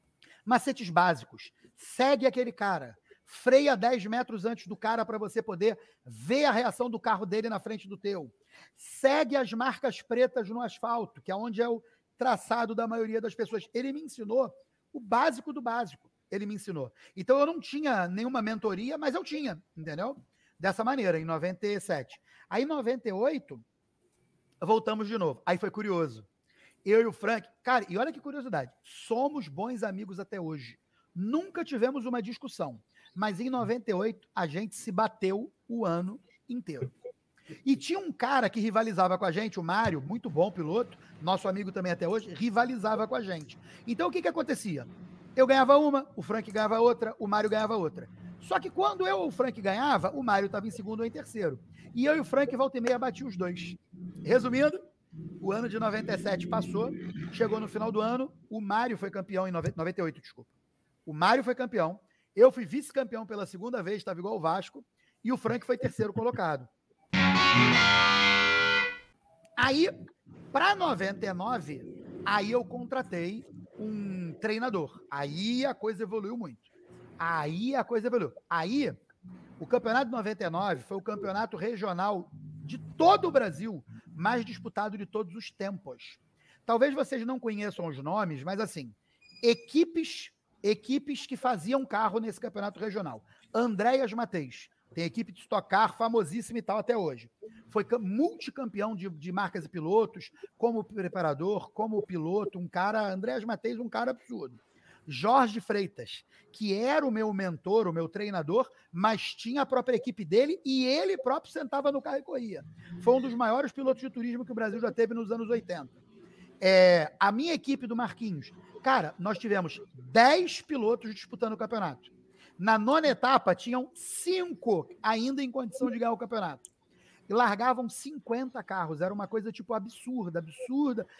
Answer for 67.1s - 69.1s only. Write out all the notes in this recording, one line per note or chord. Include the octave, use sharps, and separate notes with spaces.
F#2
C#4 F#4
E2 B2
B4 F5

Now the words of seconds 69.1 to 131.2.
Aí, para 99, aí eu contratei um treinador. Aí a coisa evoluiu muito. Aí a coisa evoluiu. Aí, o campeonato de 99 foi o campeonato regional de todo o Brasil mais disputado de todos os tempos. Talvez vocês não conheçam os nomes, mas assim, equipes equipes que faziam carro nesse campeonato regional. Andréas Mateis, tem equipe de Stock Car famosíssima e tal até hoje. Foi multicampeão de, de marcas e pilotos, como preparador, como piloto, um cara, Andréas Mateis, um cara absurdo. Jorge Freitas, que era o meu mentor, o meu treinador, mas tinha a própria equipe dele e ele próprio sentava no carro e corria. Foi um dos maiores pilotos de turismo que o Brasil já teve nos anos 80. É, a minha equipe do Marquinhos, cara, nós tivemos 10 pilotos disputando o campeonato. Na nona etapa, tinham cinco ainda em condição de ganhar o campeonato. E largavam 50 carros. Era uma coisa, tipo, absurda, absurda.